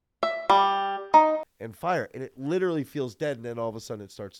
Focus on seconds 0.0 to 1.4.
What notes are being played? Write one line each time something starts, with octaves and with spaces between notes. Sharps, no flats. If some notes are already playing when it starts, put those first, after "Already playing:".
E5
G3
D#4